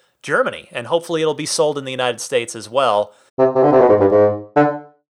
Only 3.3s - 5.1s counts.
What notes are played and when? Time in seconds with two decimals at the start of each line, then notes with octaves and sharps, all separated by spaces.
3.39 C3
3.55 C3
3.63 D3
3.72 C3
3.81 B2
3.89 G#2
4.00 G2
4.12 G#2
4.56 D3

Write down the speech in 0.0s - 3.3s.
Germany, and hopefully it'll be sold in the United States as well.